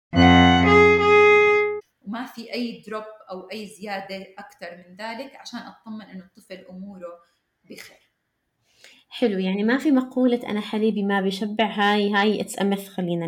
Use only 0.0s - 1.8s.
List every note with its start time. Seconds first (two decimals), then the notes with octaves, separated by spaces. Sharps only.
0.15 F2 F#5
0.67 G#4
1.00 G#4